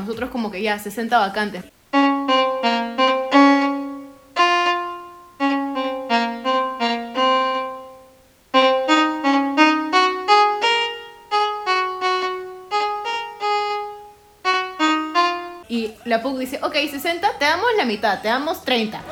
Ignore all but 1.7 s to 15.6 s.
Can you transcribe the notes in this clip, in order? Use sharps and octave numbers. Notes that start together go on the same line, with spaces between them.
C#4
C4
A#3
C4
C#4
F4
C#4
C4
A#3
C4
A#3
C4
C4
D#4
C#4
D#4
F#4
G#4
A#4
G#4
F#4
F#4
G#4
A#4
G#4
F#4
D#4
F4